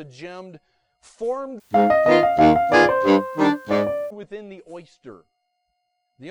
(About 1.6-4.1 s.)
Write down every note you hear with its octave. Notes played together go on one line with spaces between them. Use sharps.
G#2 F5
D#5
D#3 B3 F4 D#5
F5
D#2 F5
F5
D#3 B3 F4 G#4 D5
D5
C5
G2
D#3 G3 D4
G#2 D5
D5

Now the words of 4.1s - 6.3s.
within the oyster, the